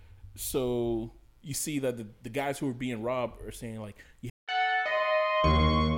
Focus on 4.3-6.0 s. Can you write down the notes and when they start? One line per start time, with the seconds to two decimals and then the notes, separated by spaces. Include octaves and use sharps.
4.49 A4 F#5
4.86 D#5 C6
5.44 D#2 C#6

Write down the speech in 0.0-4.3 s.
So you see that the, the guys who are being robbed are saying like, "You